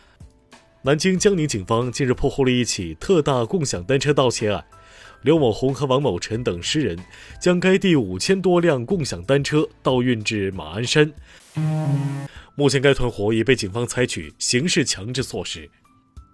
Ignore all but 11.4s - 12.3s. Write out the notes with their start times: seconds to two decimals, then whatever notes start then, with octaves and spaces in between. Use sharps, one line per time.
11.57 D#3
11.84 C#3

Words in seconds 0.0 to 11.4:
南京江宁警方近日破获了一起特大共享单车盗窃案，刘某红和王某晨等十人将该地五千多辆共享单车盗运至马鞍山，